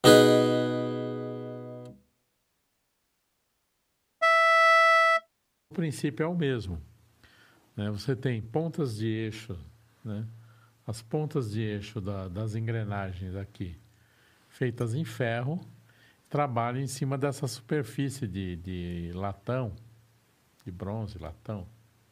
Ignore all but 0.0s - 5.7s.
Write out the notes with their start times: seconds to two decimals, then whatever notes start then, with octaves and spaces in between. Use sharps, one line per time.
0.04 B2 D#4 G#4 B4
4.22 E5